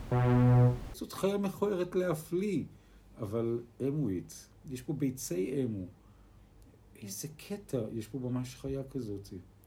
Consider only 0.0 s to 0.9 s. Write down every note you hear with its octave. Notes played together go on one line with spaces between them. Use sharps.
B2